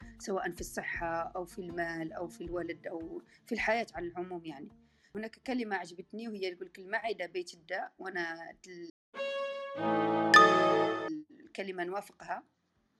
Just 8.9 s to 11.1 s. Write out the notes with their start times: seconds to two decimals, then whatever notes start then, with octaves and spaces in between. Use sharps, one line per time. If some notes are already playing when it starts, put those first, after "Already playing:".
9.15 C#5
9.77 A2 E3 A3 D#4
10.34 F#3 A4 D#5 D#6 A6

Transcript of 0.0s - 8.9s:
سواء في الصحة أو في المال أو في الولد أو في الحياة على العموم يعني. هناك كلمة عجبتني وهي يقول المعدة بيت الداء وأنا